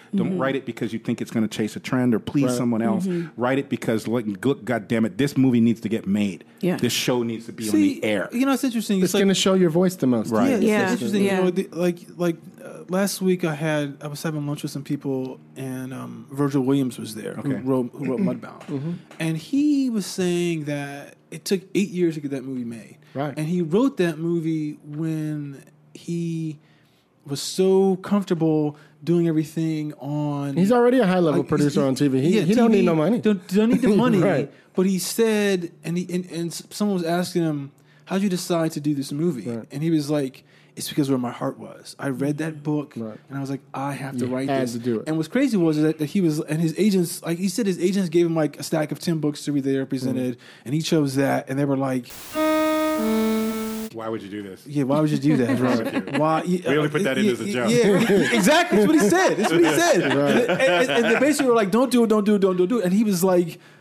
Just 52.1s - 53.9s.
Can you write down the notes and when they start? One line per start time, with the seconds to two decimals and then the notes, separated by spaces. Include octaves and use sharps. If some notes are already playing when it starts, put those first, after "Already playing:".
52.35 D#4
52.98 A3